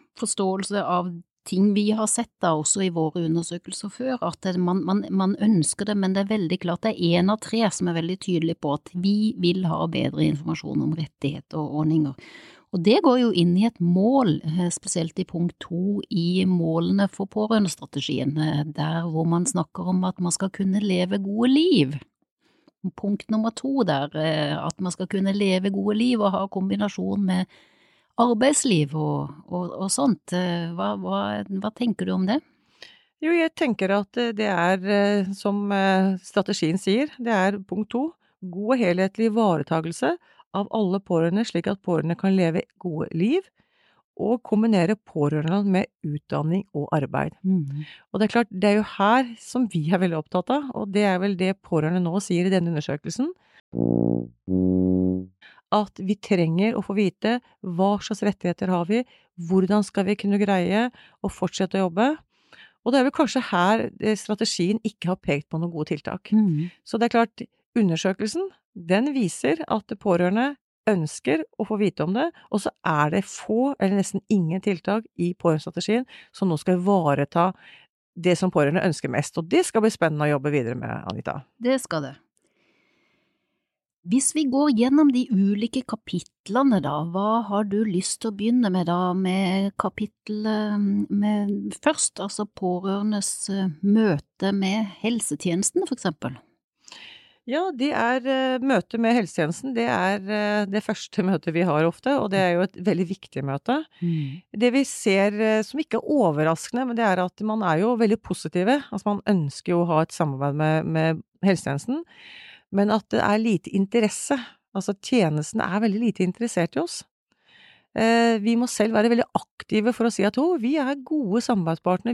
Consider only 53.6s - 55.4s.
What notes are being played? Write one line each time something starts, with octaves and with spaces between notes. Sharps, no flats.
A#1
F#2